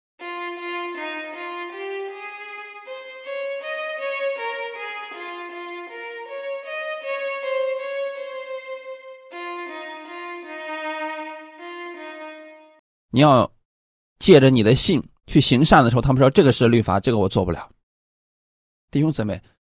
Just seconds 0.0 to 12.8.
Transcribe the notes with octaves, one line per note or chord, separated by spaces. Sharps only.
F4
F4
D#4
F4
G4
G#4
C5
C#5
D#5
C#5
A#4
G#4
F4
F4
A#4
C#5
D#5
C#5
C5
C#5
C5
F4
D#4
F4
D#4
F4
D#4